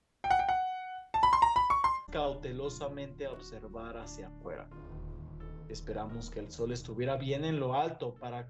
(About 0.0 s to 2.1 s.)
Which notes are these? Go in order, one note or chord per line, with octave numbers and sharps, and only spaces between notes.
G5
F#5
G5
F#5
A5
B5
C6
A#5
B5
C#6
C6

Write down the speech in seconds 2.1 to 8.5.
cautelosamente a observar hacia afuera. Esperamos que el sol estuviera bien en lo alto para